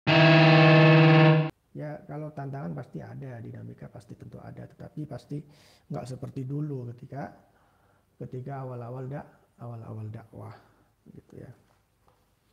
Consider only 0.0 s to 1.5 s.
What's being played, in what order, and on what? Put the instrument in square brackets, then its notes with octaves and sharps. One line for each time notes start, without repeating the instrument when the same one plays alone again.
[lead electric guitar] D#3 E4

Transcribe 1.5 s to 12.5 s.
ya kalau tantangan pasti ada dinamika pasti tentu ada tetapi pasti nggak seperti dulu ketika ketika awal-awal dak awal-awal dakwah gitu ya